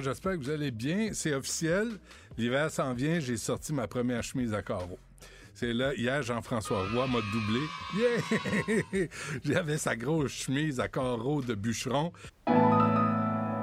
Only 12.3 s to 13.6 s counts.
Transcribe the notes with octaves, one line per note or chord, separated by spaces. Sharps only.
A2 E3 B3 E4 G#5
A5
B5
D#6
E6
D#6